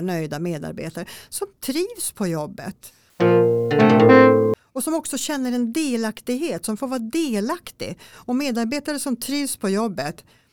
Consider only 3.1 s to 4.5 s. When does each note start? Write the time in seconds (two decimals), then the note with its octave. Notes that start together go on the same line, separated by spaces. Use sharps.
3.20 A#2 F3
3.71 D3
3.79 C3 A3
3.89 A#2
4.00 A2
4.09 C4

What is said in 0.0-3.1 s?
nöjda medarbetare som trivs på jobbet